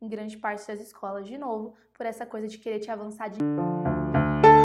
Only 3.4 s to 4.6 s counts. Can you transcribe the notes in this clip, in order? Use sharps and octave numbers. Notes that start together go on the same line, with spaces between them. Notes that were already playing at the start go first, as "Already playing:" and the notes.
Already playing: D3
F3
D2
D2
D3 A4 A5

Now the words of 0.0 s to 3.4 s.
em grande parte das escolas, de novo, por essa coisa de querer te avançar de